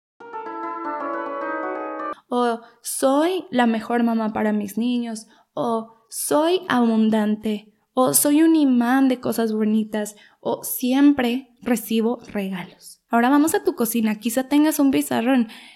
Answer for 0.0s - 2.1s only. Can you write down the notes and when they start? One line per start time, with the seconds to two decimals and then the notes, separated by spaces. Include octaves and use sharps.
0.20 A#4
0.33 A4
0.46 E4
0.63 E4
0.84 D4
1.00 C#4
1.13 B4
1.26 C#4
1.41 D#4
1.63 F#4
1.75 G#4
1.99 D5